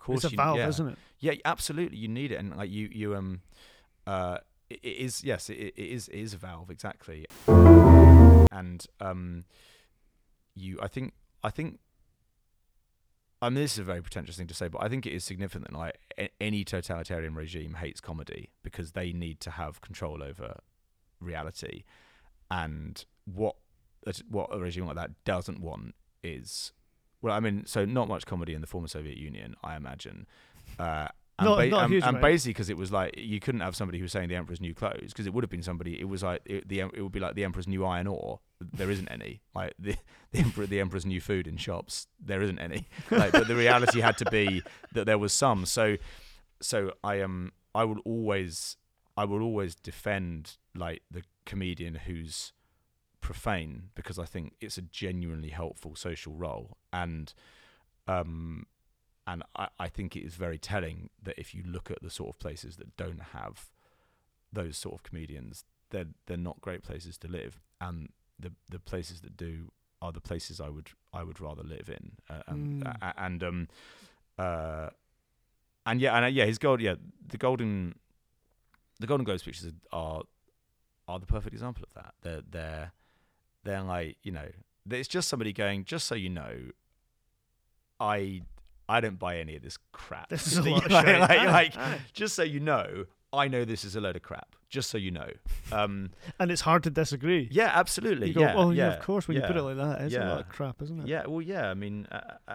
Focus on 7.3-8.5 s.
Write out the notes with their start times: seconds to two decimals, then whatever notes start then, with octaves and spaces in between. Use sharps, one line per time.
7.48 F2 A3
7.66 E4
7.84 E2 C3
8.01 C3
8.19 A#3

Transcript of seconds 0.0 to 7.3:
course. It's a you, valve, yeah. isn't it? Yeah, absolutely. You need it, and like you, you um, uh, it, it is yes, it, it is it is a valve exactly,